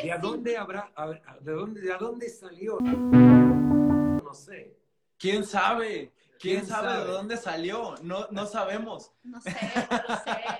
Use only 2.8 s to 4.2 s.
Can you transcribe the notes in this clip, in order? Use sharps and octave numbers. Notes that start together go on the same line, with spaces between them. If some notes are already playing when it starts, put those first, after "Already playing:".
Already playing: B3
B3
B2 D3
B3
B3
D4
D4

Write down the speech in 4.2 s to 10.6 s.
No sé. ¿Quién sabe? ¿Quién, sabe, de dónde salió? No, no sabemos. No sé, no sé.